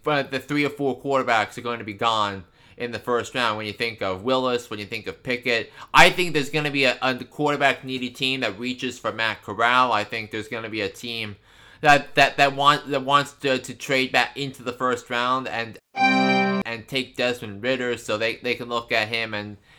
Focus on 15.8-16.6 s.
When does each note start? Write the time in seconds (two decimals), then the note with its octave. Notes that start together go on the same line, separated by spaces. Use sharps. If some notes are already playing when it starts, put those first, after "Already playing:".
15.97 C3 G3 C4 G5